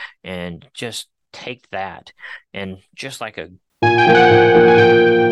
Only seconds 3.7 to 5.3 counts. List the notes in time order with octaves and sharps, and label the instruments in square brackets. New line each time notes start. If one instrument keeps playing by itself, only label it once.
[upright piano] A#2 [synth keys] G#5
[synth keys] G5
[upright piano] F3 A#3
[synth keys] F#5
[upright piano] A#2
F3 A#3
[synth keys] G#5
[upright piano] A#2 [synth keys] G5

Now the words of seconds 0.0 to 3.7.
and just take that and just like a